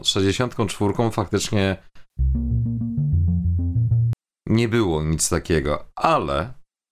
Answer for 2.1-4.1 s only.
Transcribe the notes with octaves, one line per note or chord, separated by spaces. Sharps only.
C2
A#3
A#2
A#3
A#3
D3
F2
F3
F2
C4
A#2
A#2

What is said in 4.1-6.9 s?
nie było nic takiego, ale